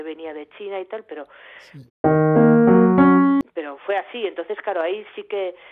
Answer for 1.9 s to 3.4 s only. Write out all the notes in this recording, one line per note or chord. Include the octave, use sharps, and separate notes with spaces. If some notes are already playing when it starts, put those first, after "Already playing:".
D#3
A#3
F#3
C#4